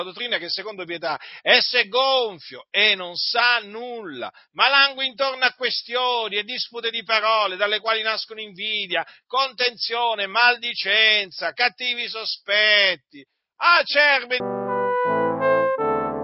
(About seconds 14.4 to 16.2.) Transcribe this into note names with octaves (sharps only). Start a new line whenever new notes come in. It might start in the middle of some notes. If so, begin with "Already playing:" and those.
Already playing: B2 G3 B3
B4
A2 E3 A3 C4
C5
E2 D3 A3 C4 A4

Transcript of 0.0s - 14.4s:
dottrina che secondo pietà, esso è gonfio e non sa nulla, ma langue intorno a questioni e dispute di parole, dalle quali nascono invidia, contenzione, maldicenza, cattivi sospetti, acerbe